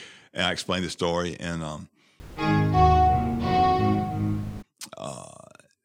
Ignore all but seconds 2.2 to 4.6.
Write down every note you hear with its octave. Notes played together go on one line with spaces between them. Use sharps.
G#1 G#2 D#3 G#4
D#2 D#3 F#4
C2 A#2
F2 C3 D#3 F#4
G#1 G#2 D#3
A#1 G#2 D#3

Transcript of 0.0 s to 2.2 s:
and I explained the story, and um,